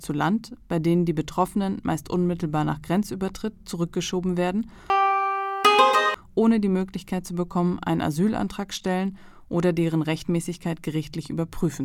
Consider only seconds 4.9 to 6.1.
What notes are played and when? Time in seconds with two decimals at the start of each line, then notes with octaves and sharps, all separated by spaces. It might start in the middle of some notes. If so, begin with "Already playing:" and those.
Already playing: G4
5.65 G#4
5.79 C5
5.93 C5 D#5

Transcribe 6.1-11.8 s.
ohne die Möglichkeit zu bekommen, einen Asylantrag stellen oder deren Rechtmäßigkeit gerichtlich überprüfen